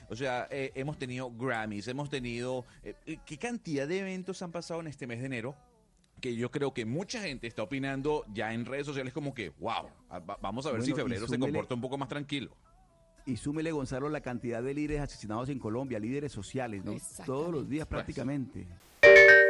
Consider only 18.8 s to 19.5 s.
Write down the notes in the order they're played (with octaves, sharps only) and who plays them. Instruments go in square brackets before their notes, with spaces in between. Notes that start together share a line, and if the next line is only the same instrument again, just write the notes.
[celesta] G4 A#4 D5 A#6 D7
A6 C#7
G6 A#6